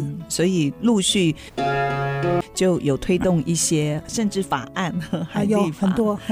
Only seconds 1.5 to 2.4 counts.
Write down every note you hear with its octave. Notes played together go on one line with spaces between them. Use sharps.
C#3 F5
C#3
F3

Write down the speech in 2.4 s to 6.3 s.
就有推动一些，甚至法案还 有很多。